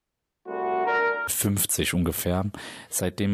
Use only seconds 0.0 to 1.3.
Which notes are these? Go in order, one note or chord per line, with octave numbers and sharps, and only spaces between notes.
C2 A3 F#4
D4 A#4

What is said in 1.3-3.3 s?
50 ungefähr, seitdem